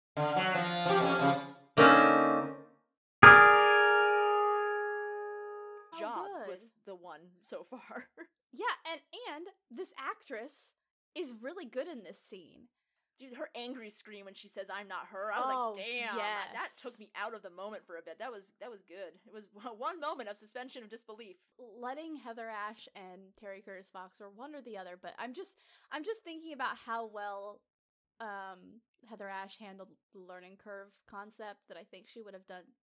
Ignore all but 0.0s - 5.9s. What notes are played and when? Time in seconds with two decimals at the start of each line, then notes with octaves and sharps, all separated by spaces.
0.17 D3
0.36 F#3
0.55 F3
0.86 F3 G4
1.00 F2 C#4
1.19 C#3 F3
1.77 D3 A#3 C4 C#4 D#4 A5
3.23 G#4 A#4 D5